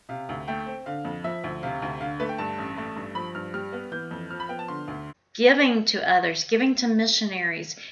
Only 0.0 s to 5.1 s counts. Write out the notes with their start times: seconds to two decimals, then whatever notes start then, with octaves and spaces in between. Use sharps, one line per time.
0.09 C3 F5
0.29 D2
0.48 A3 G5
0.66 C4
0.86 D3 F5
1.05 F2
1.24 F3 E5
1.44 D2
1.63 C3 F5
1.82 D2
2.01 D3 F5
2.20 A3 B4
2.29 G5
2.38 G2 A5
2.58 A1
2.78 A3
2.96 G2
3.15 F3 B5
3.35 G2 F6
3.54 G3 F6
3.73 B3
3.92 E3 G6
4.11 F2
4.31 F3 F6
4.40 B5
4.49 B3 G5
4.59 A5
4.68 D3 C6
4.88 D2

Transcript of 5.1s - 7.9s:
giving to others, giving to missionaries,